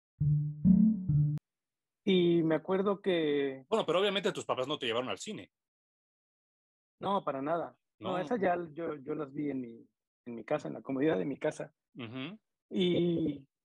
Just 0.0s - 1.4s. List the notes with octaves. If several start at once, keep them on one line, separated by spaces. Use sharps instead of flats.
D3
F#3 A3 C4
D3